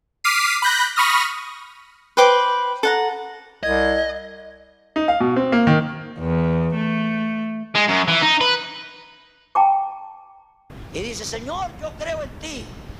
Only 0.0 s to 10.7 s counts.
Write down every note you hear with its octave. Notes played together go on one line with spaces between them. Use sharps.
D6 F6 B6 C7 D#7
B5 F#6 G6 A#6
B5 C#6 D#6 F6 A#6
B4 C5 G5 D6
A4 F#5 A#5
C2 D#5 G#6
D#4
F5
B2
C4
A#3
D#3
E2
A3
G#3
F#2
E3
D#4
B4
G5 A5 A#5 D6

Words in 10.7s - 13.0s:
y dice, Señor, yo creo en ti.